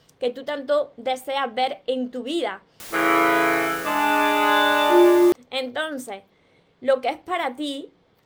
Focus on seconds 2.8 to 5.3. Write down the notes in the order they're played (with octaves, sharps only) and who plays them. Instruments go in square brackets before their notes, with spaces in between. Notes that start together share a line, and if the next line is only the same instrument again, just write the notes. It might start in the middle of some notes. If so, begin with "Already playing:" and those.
[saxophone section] A2 C#3 E3
G#3 D4
[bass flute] F4